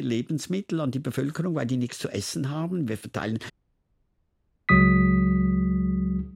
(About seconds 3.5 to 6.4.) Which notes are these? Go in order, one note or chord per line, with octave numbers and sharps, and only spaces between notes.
C#2 F#3 G#3 D#6 B6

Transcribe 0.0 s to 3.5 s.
Lebensmittel an die Bevölkerung, weil die nichts zu essen haben. Wir verteilen